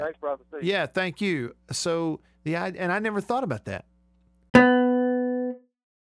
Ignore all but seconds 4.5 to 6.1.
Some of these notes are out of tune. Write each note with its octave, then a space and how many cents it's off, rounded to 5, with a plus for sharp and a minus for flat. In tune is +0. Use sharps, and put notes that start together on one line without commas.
B3 +15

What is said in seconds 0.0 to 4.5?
Thanks, brother. Yeah, thank you. So the and I never thought about that.